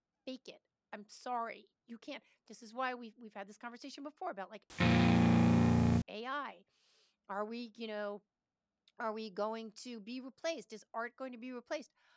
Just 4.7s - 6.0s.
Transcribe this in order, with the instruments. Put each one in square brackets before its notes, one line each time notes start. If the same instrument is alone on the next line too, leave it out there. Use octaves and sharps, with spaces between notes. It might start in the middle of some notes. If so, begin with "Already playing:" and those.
[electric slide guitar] F2 A#2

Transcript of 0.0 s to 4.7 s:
fake it. I'm sorry you can't this is why we've we've had this conversation before about like